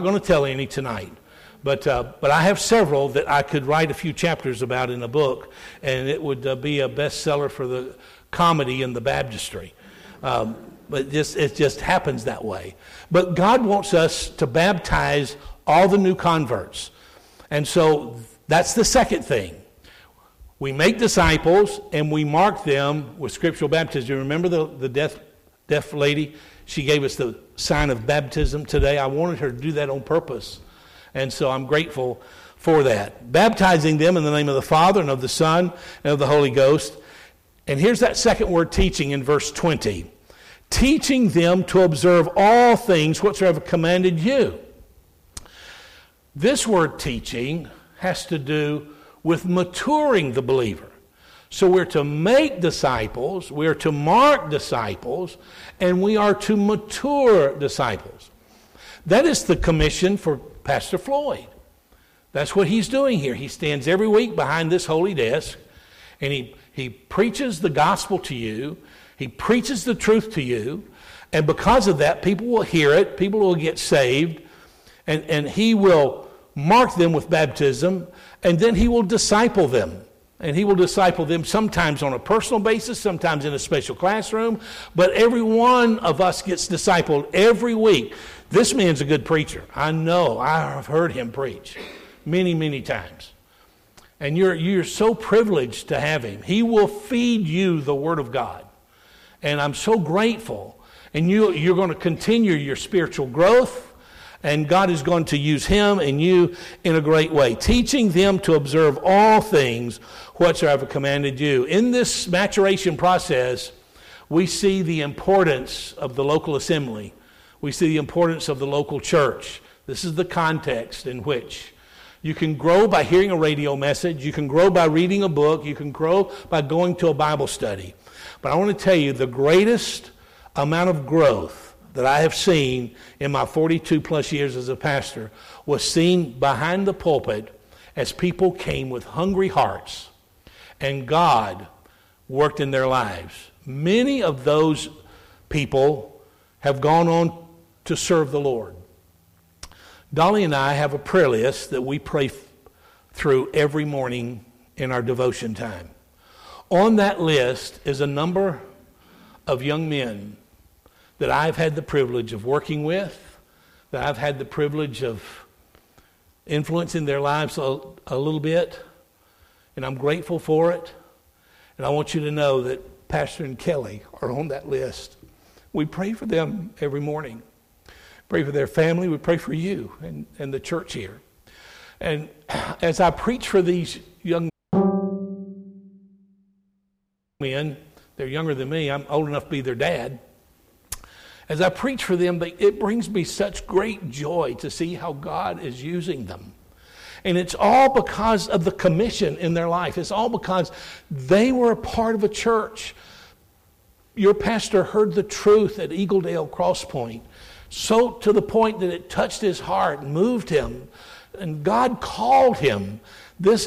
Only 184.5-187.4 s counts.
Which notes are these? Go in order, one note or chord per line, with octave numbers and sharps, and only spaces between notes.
F#3 G3 G4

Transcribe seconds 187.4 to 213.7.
men, they're younger than me, I'm old enough to be their dad. As I preach for them, it brings me such great joy to see how God is using them. And it's all because of the commission in their life. It's all because they were a part of a church. Your pastor heard the truth at Eagledale Cross Point, so to the point that it touched his heart, and moved him, and God called him. This